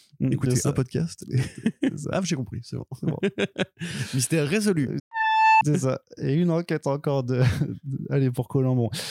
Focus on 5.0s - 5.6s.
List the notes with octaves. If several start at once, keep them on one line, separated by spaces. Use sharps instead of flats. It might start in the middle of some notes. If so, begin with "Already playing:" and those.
A5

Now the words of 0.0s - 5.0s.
Écoutez C'est ça. un podcast. ah, j'ai compris, c'est bon. C'est bon. Mystère résolu.